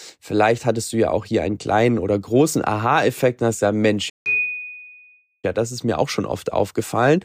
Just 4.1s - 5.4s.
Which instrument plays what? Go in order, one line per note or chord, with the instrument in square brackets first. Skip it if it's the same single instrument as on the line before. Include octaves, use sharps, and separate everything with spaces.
[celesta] D#7